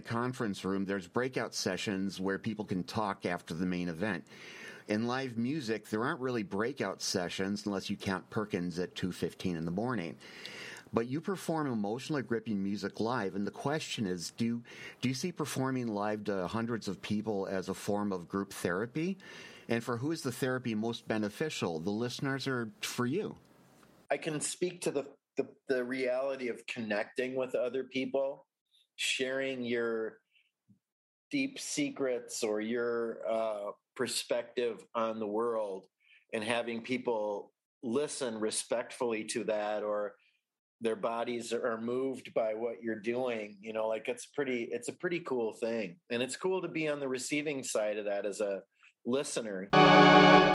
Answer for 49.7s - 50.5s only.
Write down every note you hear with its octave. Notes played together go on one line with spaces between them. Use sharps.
D#3 F#3 D4 G#4 C#5 F#5